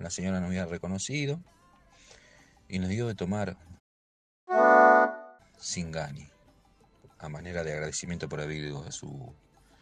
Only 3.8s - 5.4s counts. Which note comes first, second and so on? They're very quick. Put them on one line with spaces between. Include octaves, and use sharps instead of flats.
F#4 A3 B3 D4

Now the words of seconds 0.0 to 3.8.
La señora nos había reconocido y nos dio de tomar